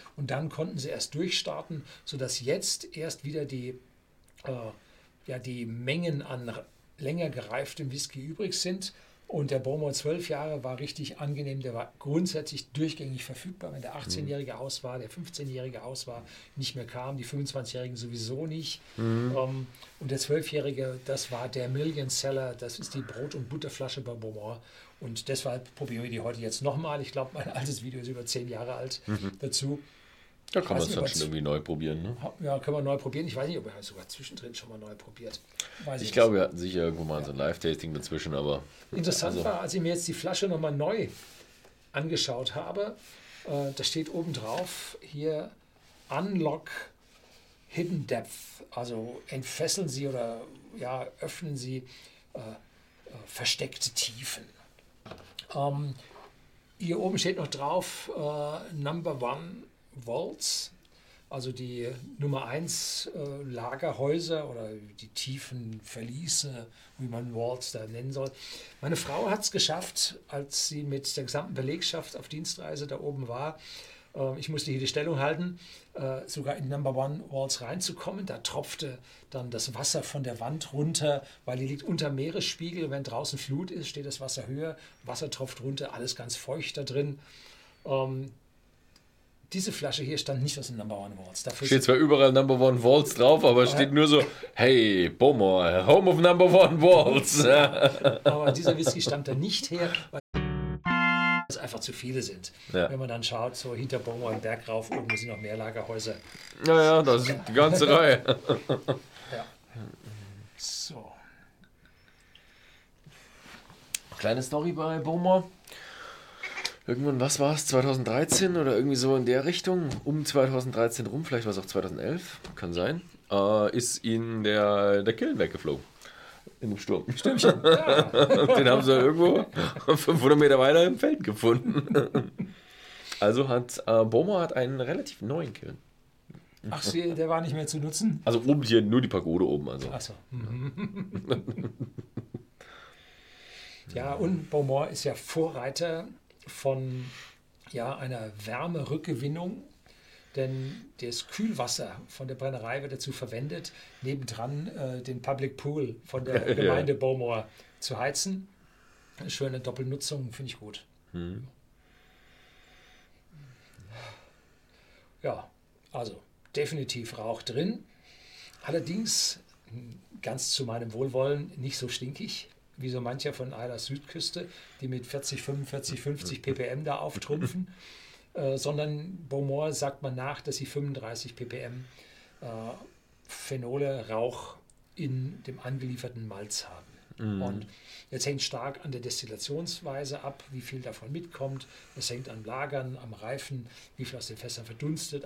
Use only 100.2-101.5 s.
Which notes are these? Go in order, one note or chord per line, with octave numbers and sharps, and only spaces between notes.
C2 D3 F#3
F3 B3 F5 A5 C6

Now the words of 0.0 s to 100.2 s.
und dann konnten sie erst durchstarten, sodass jetzt erst wieder die, äh, ja, die Mengen an länger gereiftem Whisky übrig sind. Und der Beaumont 12 Jahre war richtig angenehm. Der war grundsätzlich durchgängig verfügbar. Wenn der 18-Jährige aus war, der 15-Jährige aus war, nicht mehr kam, die 25-Jährigen sowieso nicht. Mhm. Um, ähm, und der 12-Jährige, das war der Million Seller. Das ist die Brot- und Butterflasche bei Beaumont. Und deshalb probieren wir die heute jetzt nochmal. Ich glaube, mein altes Video ist über 10 Jahre alt mhm. dazu. Da kann man es dann schon irgendwie neu probieren. Ne? Ja, können wir neu probieren. Ich weiß nicht, ob er sogar zwischendrin schon mal neu probiert. Weiß ich, ich glaube, wir hatten sicher irgendwo mal ja. so ein Live-Tasting dazwischen, aber. Interessant also. war, als ich mir jetzt die Flasche nochmal neu angeschaut habe, äh, da steht oben drauf hier Unlock Hidden Depth. Also entfesseln Sie oder ja, öffnen Sie äh, äh, versteckte Tiefen. Ähm, hier oben steht noch drauf äh, Number One Vaults, also die Nummer 1 äh, Lagerhäuser oder die tiefen Verliese, wie man Vaults da nennen soll. Meine Frau hat es geschafft, als sie mit der gesamten Belegschaft auf Dienstreise da oben war. Äh, ich musste hier die Stellung halten, äh, sogar in Number One Walls reinzukommen. Da tropfte dann das Wasser von der Wand runter, weil die liegt unter Meeresspiegel. Wenn draußen Flut ist, steht das Wasser höher, Wasser tropft runter, alles ganz feucht da drin. Ähm, diese Flasche hier stand nicht aus den Number One Vaults. Dafür Steht zwar überall Number One Vaults drauf, aber es steht nur so, hey, Bowmore, Home of Number One Vaults. aber dieser Whisky stammt da nicht her, weil